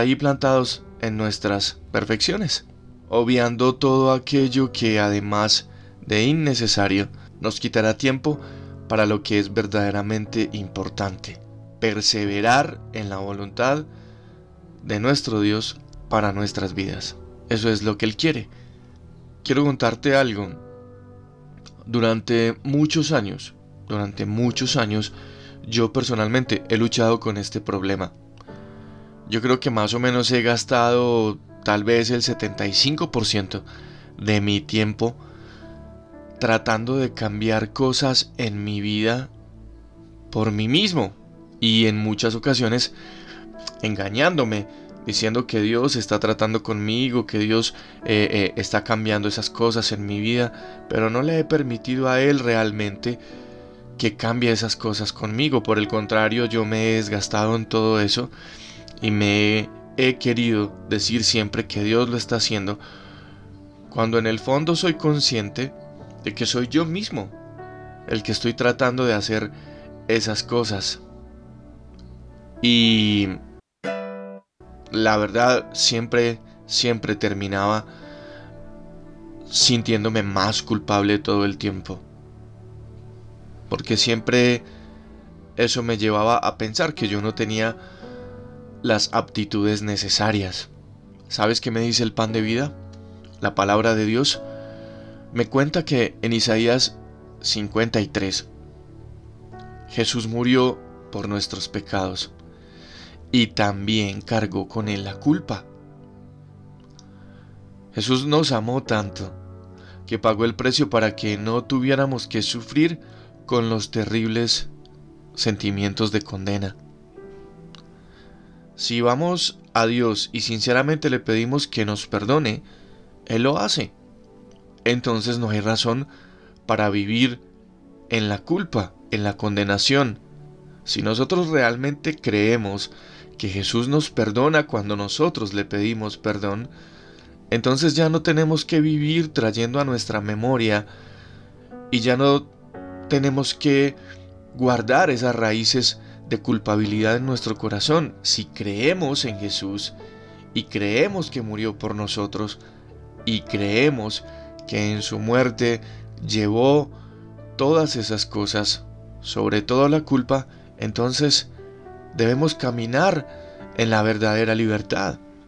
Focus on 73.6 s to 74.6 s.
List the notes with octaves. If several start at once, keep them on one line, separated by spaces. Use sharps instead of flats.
G3 B4 D5 E5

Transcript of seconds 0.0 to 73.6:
ahí plantados en nuestras perfecciones, obviando todo aquello que además de innecesario nos quitará tiempo para lo que es verdaderamente importante, perseverar en la voluntad de nuestro Dios para nuestras vidas. Eso es lo que Él quiere. Quiero contarte algo. Durante muchos años, durante muchos años yo personalmente he luchado con este problema. Yo creo que más o menos he gastado tal vez el 75% de mi tiempo tratando de cambiar cosas en mi vida por mí mismo y en muchas ocasiones engañándome, diciendo que Dios está tratando conmigo, que Dios eh, eh, está cambiando esas cosas en mi vida, pero no le he permitido a Él realmente que cambie esas cosas conmigo. Por el contrario, yo me he desgastado en todo eso y me he querido decir siempre que Dios lo está haciendo, cuando en el fondo soy consciente de que soy yo mismo el que estoy tratando de hacer esas cosas. Y